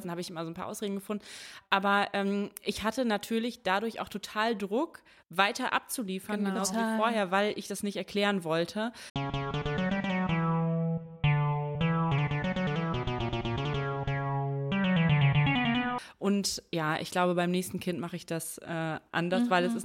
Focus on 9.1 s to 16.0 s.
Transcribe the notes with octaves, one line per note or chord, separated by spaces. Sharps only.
C#3
C#3
D3
D3
F#3
G3
G3
F#3
E3
D3
E3
C#3
D3
D3
F#3
F#3
D3
E3
B2
B2
A#2
A#2
A#2
C#3
D3
C#3
C#3
G3
F#3
E3
D3
C#3
D3
C#4
B3
A#3
B3